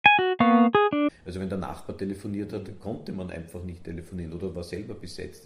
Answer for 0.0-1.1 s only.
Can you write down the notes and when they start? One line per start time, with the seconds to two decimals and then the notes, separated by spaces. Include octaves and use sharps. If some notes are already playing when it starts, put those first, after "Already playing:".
0.06 G#5
0.19 F#4
0.40 A#3 B3 F5 C#6
0.75 G#4
0.93 D4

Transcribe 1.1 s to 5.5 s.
Also wenn der Nachbar telefoniert hat, konnte man einfach nicht telefonieren oder war selber besetzt.